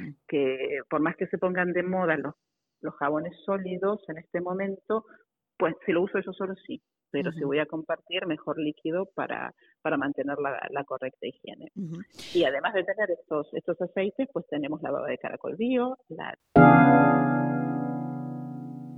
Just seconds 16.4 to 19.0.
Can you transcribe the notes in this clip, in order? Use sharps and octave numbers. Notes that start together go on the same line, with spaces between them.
C#3 E3 B3 D4 G#4 F5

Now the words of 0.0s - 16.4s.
que por más que se pongan de moda los, los jabones sólidos en este momento, pues si lo uso yo solo sí, pero si voy a compartir, mejor líquido para, para mantener la, la correcta higiene. Y además de tener estos, estos aceites, pues tenemos la baba de caracol bio, la